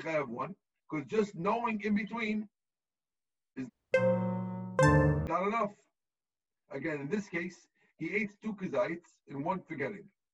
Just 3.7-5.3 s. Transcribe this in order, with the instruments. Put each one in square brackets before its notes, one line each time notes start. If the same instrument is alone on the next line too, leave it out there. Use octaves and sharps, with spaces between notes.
[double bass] A#2 F#3 [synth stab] C5
[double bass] D#2 G#2 [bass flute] D3 [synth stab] C5 A5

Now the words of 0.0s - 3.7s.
have one, because just knowing in between is